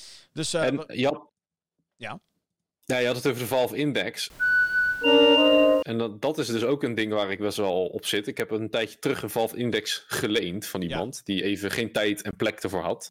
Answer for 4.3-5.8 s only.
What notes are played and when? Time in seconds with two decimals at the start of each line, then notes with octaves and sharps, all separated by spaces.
4.40 F#6
5.04 C#4 D4 A#4 F7
5.37 D4 C5 D#5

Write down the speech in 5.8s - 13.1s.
En dat, dat is dus ook een ding waar ik best wel op zit. Ik heb een tijdje terug een Valve Index geleend van iemand die even geen tijd en plek ervoor had.